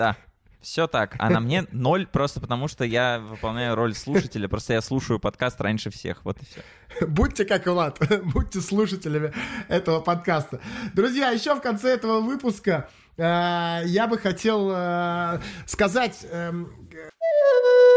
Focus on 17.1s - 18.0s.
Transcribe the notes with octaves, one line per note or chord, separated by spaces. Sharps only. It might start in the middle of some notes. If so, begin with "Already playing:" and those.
E5
D5
C#5
B4
B4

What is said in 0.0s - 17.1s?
Да, все так. А на мне ноль, просто потому что я выполняю роль слушателя. Просто я слушаю подкаст раньше всех. Вот и все. Будьте как Влад, будьте слушателями этого подкаста. Друзья, еще в конце этого выпуска Э, я бы хотел э, сказать эм,